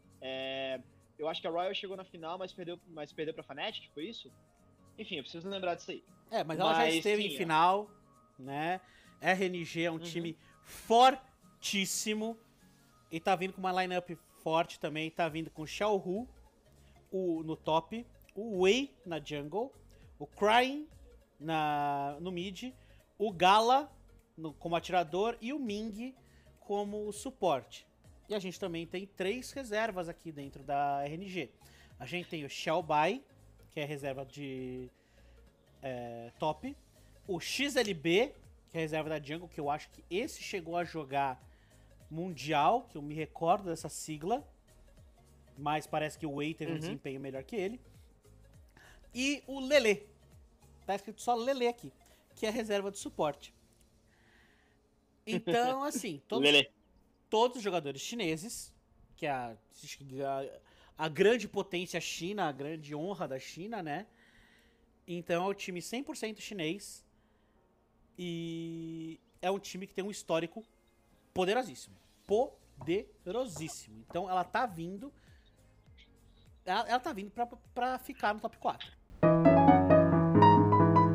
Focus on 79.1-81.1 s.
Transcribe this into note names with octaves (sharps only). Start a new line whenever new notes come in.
E3 D#5
F#2 E5
G#5
F#2 F#5
E3 D#5
E3
G#2
A#5
G#2
B5
E3
B5